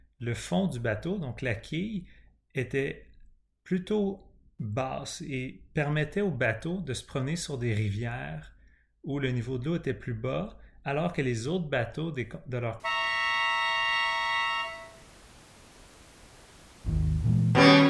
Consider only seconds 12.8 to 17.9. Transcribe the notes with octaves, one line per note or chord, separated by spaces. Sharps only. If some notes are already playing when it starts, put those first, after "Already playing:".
E5 A#5 C#6
G#1 D#2 D#3
A#2 E3 G#3
B2 D#3 G3 C#4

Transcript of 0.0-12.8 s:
le fond du bateau, donc la quille, était plutôt basse et permettait au bateau de se promener sur des rivières où le niveau de l'eau était plus bas, alors que les autres bateaux de leurs